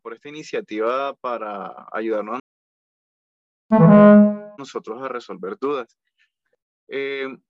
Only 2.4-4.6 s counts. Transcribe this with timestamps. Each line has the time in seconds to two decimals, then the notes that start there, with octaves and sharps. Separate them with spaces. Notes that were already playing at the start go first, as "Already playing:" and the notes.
3.72 A3
3.79 E3
3.86 G#3